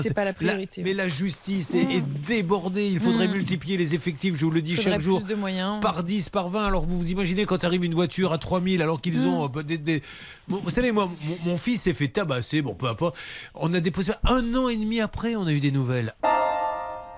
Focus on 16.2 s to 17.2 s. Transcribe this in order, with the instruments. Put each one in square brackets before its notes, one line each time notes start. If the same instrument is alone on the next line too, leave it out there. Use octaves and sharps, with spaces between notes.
[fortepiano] C5 D#5 F5 A5 A#5 D6